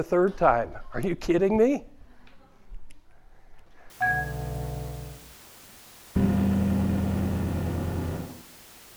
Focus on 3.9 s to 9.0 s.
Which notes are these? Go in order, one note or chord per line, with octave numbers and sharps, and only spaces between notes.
B1 D3 F#5 G#6
D#1 F2 G3 B3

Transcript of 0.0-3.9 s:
third time. Are you kidding me?